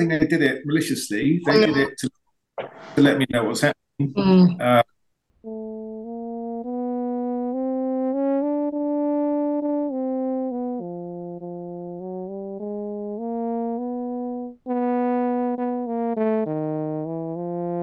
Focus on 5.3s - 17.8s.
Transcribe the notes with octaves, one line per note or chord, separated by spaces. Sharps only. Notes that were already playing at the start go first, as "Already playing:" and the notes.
A3
A#3
B3
C4
C#4
D4
D4
D4
C4
B3
F3
F3
F#3
G3
G#3
A#3
B3
B3
B3
A#3
A3
D#3
E3
F3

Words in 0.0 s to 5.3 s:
think they did it maliciously. They did it to, to let me know what's happening. Mm,